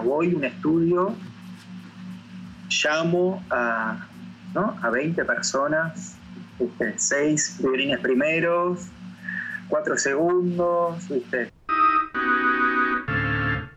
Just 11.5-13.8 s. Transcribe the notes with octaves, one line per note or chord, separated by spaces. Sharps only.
D#4 E4 G4 D#6
B3 C#4 D#4 F#4 G4
D2 A2 C3 C#4 A4 F5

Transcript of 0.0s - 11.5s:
voy a un estudio, llamo a, ¿no? a 20 personas, 6 este, violines primeros, cuatro segundos, ¿viste?